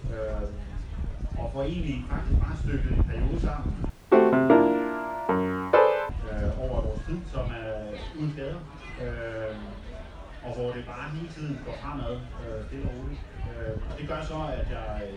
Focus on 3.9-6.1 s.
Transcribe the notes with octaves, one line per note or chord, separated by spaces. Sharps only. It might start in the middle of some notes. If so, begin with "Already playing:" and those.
A3 C4 F#4 G4
C3
A#3 D4 E4 F4 A#4
F#2
G#4 A4 B4 C5 D5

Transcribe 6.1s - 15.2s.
øh, over vores tid, som er uden skader. Øh, og hvor det bare hele tiden går fremad, øh, stille og roligt. Øh, og det gør så, at jeg